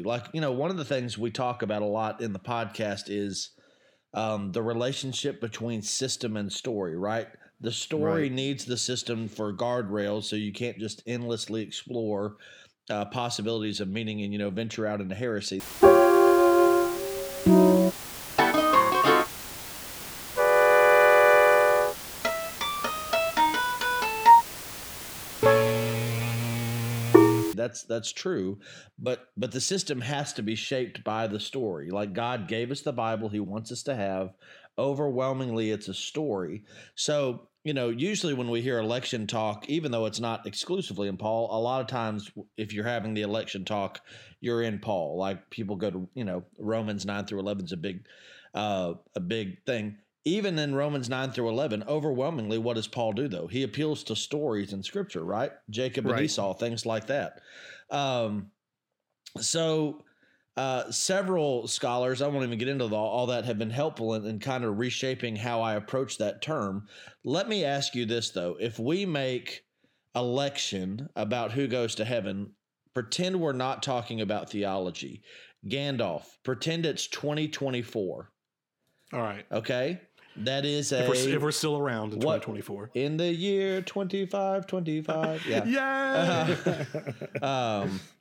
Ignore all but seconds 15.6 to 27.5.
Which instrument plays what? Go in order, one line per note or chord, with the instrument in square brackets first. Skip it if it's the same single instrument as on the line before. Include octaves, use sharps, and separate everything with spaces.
[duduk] F4 [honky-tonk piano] G4 C#5
[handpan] F#3 E4 [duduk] D#4
[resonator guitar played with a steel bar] G3 B3 E4 A4 F#5 A5
D#4 D#5
A2 F#3 C5
F#4 C5
G#3 C4 D#4 F4 F#4 A4
[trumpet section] F#4 G#4 B4 D5
[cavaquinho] E5
D6
D#5
E5
D#4
B4
B4
A4
A#5
[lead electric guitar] A#2 [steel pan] A4 C#5
[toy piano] E4 G#4